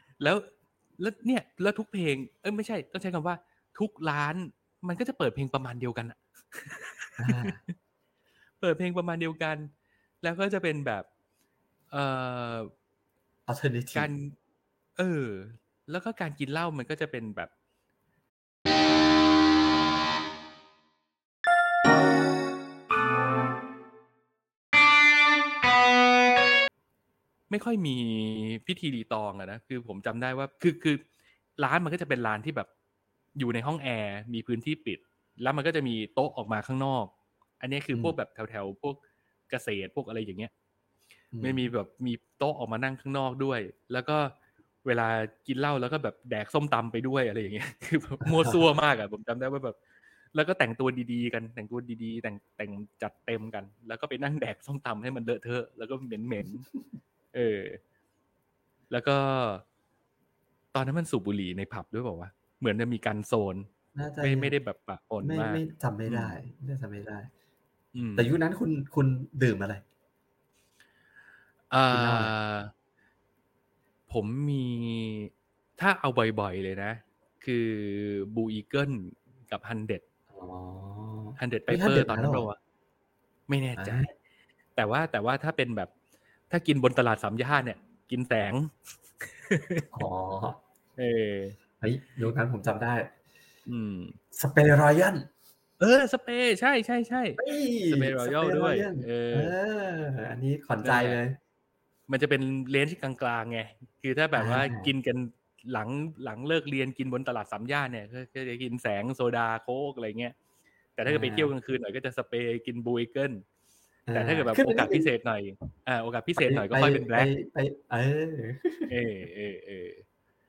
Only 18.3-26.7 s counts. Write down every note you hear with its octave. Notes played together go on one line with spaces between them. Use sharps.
D#4 G4
F5 A6
D#3 A#3 C#4 F#4 A#6
B2 A3 C4 A4 D6 D#6 F#6
D4
B3
C#5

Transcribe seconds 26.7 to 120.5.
ไม่ค่อยมีพิธีรีตองอะนะคือผมจำได้ว่า คือคือร้านมันก็จะเป็นร้านที่แบบอยู่ในห้องแอร์มีพื้นที่ปิดแล้วมันก็จะมีโต๊ะออกมาข้างนอกอันนี้คือพวกแบบแถวๆพวกเกษตรพวกอะไรอย่างเงี้ยไม่มีแบบมีโต๊ะออกมานั่งข้างนอกด้วยแล้วก็เวลากินเหล้าแล้วก็แบบแดกส้มตำไปด้วยอะไรอย่างเงี้ยคือมัวซัวมากอะผมจำได้ว่าแบบแล้วก็แต่งตัวดีๆกันแต่งตัวดีๆ แต่งแต่งจัดเต็มกัน แล้วก็ไปนั่งแดกส้มตำให้มันเลอะเทอะแล้วก็เหม็นๆเออแล้วก็ตอนนั้นมันสูบบุหรี่ในผับด้วยบอกว่าเหมือนจะมีการโซนไม่ไม่ได้แบบปะปนมากไม่จำไม่ได้ไม่จำไม่ได้แต่ยุคนั้นคุณคุณดื่มอะไรอ่าผมมีถ้าเอาบ่อยๆเลยนะคือ Blue Eagle กับ Hundred Hundred Pipers ตอนนั้นเรา ไม่แน่ใจแต่ว่าแต่ว่าถ้าเป็นแบบถ้ากินบนตลาดสามย่านเนี่ยกินแสงอ๋อเออเฮ้ยยุคนั้นผมจำได้อืม Spey Royal เออ Spey ใช่ใช่ใช่ Spey Royal ด้วย เอออันนี้ขอนใจเลย มันจะเป็น range กลางๆไง คือถ้าแบบว่ากินกันหลังหลังเลิกเรียนกินบนตลาดสามย่านเนี่ยก็จะกินแสงโซดาโค้กอะไรเงี้ย แต่ถ้าเกิดไปเที่ยวกลางคืนหน่อยก็จะ Spey กิน Blue Eagle แต่ถ้าเกิดแบบโอกาสพิเศษหน่อย อ่าโอกาสพิเศษหน่อยก็ค่อยเป็น Black เออเออเออเออ